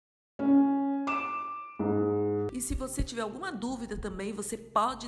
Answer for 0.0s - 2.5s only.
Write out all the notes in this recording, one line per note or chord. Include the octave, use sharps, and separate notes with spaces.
C#4
D6 E7
G#2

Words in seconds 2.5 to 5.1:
E se você tiver alguma dúvida também, você pode